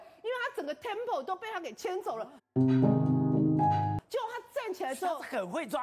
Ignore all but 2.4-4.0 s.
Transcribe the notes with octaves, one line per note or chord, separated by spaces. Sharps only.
C3
D#3 G#3 D#4
C3
D#3 G#3 D#4
G#2 G#5